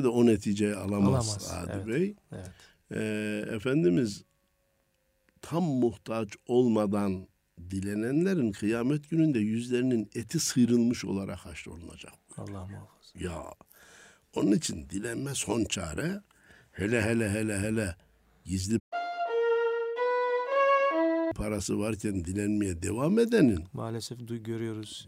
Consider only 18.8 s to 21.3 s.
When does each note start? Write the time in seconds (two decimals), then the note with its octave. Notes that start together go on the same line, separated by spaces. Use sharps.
18.93 F5
19.28 A#4
19.97 B4
20.49 C#5
20.93 E4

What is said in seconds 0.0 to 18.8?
de o neticeyi alamaz, Alamaz, Adi evet. Bey. Evet. Ee, Efendimiz tam muhtaç olmadan dilenenlerin kıyamet gününde yüzlerinin eti sıyrılmış olarak haşrolunacak. Allah muhafaza. Ya onun için dilenme son çare. Hele hele hele hele gizli